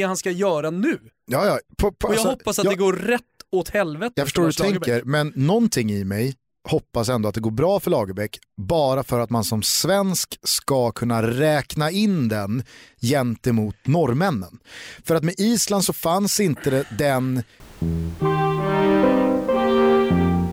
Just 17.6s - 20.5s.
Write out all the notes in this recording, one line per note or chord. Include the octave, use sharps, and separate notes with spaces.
E2
D#3 G4 C6
G3 D#4
C4 B4 C5
A#3 G4 C5
F2